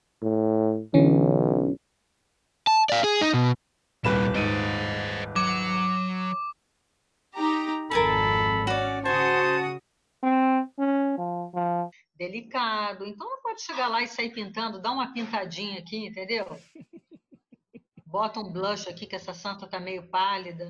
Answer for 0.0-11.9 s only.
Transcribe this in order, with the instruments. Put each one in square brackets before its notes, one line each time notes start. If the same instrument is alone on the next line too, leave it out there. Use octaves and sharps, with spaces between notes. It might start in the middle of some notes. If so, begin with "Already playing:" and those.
[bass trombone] A2
[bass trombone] B1 [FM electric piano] D3 E3 C#4
[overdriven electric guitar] A5
D5 F5
G#4
D#4
B2
[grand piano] D#1 B4 E7 [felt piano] C2 [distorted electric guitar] A#2 G3
[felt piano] G#2 D#7 [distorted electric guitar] C5 D#5
[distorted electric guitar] F#3 [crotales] D6
[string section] D#4 G4 A#5
[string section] G#1 F2 [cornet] A4 [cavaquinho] A#4 G#5 A5 [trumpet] B5
[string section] C#4 [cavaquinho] F#4 D5
[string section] C#3 F#4 D#6 [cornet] C5 [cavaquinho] G#5 [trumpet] A5
[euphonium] C4
C#4
F3
F3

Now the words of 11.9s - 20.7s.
delicado, então não pode chegar lá e sair pintando, dar uma pintadinha aqui, entendeu? bota um blush aqui que essa santa tá meio pálida.